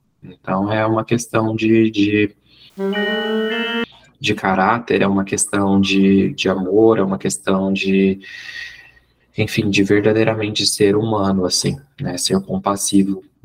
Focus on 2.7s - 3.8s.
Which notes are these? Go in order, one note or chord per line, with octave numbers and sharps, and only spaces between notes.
G3
G#3 F#6 A#6 D7 F#7
A3
A3
A#3 A6 C7 E7 G7
A#3